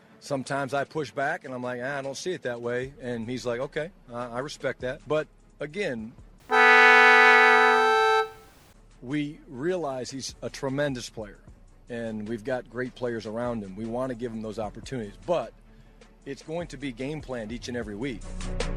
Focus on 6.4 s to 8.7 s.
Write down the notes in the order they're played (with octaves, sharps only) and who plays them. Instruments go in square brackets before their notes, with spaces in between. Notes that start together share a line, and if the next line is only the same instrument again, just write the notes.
[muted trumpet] B3 [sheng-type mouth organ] A4 G5